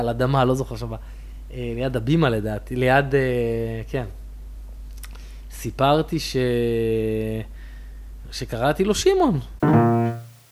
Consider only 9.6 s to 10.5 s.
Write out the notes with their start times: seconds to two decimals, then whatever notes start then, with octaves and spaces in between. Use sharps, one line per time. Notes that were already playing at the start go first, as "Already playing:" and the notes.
9.63 D3
9.68 D#3
9.73 A#2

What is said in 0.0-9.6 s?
על אדמה, לא זוכר שם, אה, ליד הבימה לדעתי, ליד, אה, כן. סיפרתי ש... שקראתי לו שמעון.